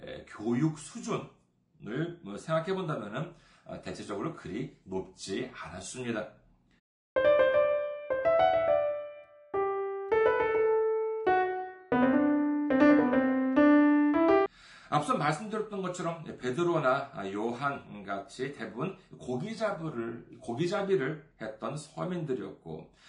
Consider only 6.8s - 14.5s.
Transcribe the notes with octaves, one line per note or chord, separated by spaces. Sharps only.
C5
D5
C5
D5
C5
E5
F#5
E5
D5
G4
A4
B4
A4
A4
F#4
B3
C4
D4
C4
D4
C4
B3
C4
D4
E4
G4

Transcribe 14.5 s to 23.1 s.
앞서 말씀드렸던 것처럼 베드로나 요한 같이 대부분 고기잡이를 고기잡이를 했던 서민들이었고